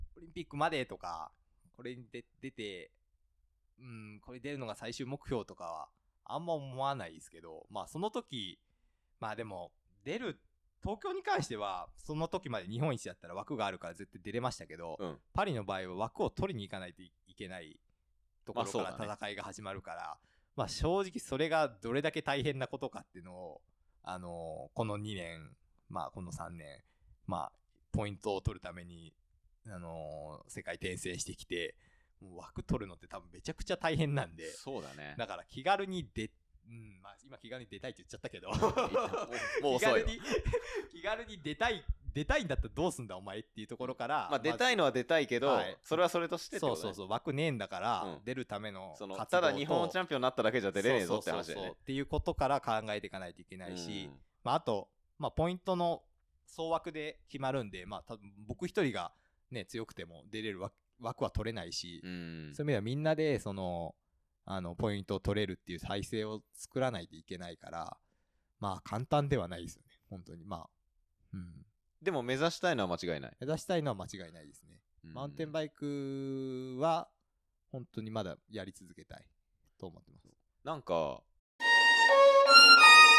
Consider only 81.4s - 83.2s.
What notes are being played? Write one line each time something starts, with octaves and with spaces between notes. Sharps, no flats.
A#5
C#5
F6
A#5 D#6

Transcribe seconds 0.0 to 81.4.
オリンピックまでとか、これに出出て、うん、これ出るのが最終目標とかは、あんま思わないですけど、まあその時、まあでも、出る、東京に関しては、その時まで日本一だったら枠があるから絶対出れましたけど、あ。うん。パリの場合は枠を取りに行かないといけないところから戦いが始まるから、まあ正直それがどれだけ大変なことかっていうのを、あのーこの2年、まあこの3年、まあポイントを取るために、あのー世界転戦してきて、もう枠取るのって多分めちゃくちゃ大変なんで、そうだね。だから気軽に出、うん、まあ今気軽に出たいって言っちゃったけど、もう遅いわ気軽に、気軽に出たい、出たいんだったらどうすんだお前っていうところから、まあ出たいのは出たいけど、はい。それはそれとしてそうそうそう、枠ねえんだから、うん出るための活動とただ日本チャンピオンになっただけじゃ出れねえぞって話だよそうそうそうねっていうことから考えていかないといけないし、うん。まあ、あと、まあ、ポイントの総枠で決まるんで、まあ、多分僕一人が、ね、強くても出れる枠枠は取れないし、うん。そういう意味ではみんなでそのあのポイントを取れるっていう体制を作らないといけないからまあ簡単ではないですよね本当にまあ、うん、でも目指したいのは間違いない。目指したいのは間違いないですねマウンテンバイクは本当にまだやり続けたいと思ってます。なんか、